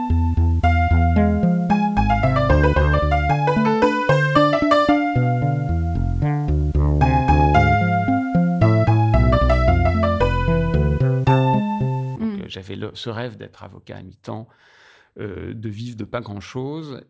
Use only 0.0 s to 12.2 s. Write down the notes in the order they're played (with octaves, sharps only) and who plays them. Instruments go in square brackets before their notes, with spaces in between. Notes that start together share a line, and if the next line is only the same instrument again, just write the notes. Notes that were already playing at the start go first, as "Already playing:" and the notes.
Already playing: [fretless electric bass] B3 [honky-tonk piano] A5
[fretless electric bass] E2
E2
[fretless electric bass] E2 [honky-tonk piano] F5
[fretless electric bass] E2
G#3
F3
[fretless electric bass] G#3 [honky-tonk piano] G#5
[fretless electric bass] G#1 [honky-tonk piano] G#5
[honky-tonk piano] F5
[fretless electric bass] C3 [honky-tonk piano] E5
[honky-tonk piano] D5
[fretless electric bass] D2 [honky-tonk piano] C5
[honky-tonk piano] B4
[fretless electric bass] D2 [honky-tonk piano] C5
[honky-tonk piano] D5
[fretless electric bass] D2
[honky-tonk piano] F5
[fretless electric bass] D3 [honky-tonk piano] G#5
[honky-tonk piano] B4
[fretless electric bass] A3
[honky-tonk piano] A4
[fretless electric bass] D4 [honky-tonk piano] B4
[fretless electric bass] D3 [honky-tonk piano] C5
[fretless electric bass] D4 [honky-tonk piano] D5
[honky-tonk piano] E5
[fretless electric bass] D4
[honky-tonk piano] D5
[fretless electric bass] D4 [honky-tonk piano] F5
[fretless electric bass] B2
D3
E2
F1
D3
D2
D2
[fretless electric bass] C3 [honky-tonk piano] G#5
[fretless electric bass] D2 [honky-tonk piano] G#5
[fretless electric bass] G#2 [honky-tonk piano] F5
[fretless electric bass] F3
C4
F3
[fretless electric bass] A2 [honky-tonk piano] E5
[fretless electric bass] A2 [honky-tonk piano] G#5
[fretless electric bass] B1 [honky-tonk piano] E5
[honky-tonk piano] D5
[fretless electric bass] B1
[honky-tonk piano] E5
[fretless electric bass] F2 [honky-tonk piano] F5
[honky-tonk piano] E5
[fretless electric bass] A3
[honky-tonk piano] D5
[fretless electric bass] F1 [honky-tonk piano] B4
[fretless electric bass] E3
D2
C3
[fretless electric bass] C3 [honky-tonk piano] A5
[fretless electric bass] G#3
C3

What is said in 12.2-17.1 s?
Donc, mm. j'avais ce rêve d'être avocat à mi-temps, de vivre de pas grand-chose